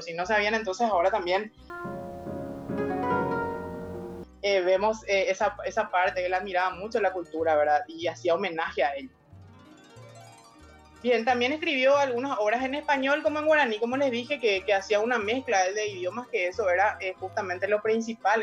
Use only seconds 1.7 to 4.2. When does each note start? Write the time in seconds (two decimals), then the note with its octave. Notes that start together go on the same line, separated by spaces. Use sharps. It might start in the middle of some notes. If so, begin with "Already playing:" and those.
Already playing: F4
1.84 F2 C#3 G#3 C#4
2.05 F1
2.26 F2 C#3 G#3 C#4
2.48 F1
2.69 F2 C#3 G#3 C#4
2.78 G#4
2.89 F1 F#4
3.03 B4
3.10 F2 C#3 G#3 C#4 A#4
3.31 F#1 A#4
3.53 F2 F3
3.74 F#1
3.94 F2 F3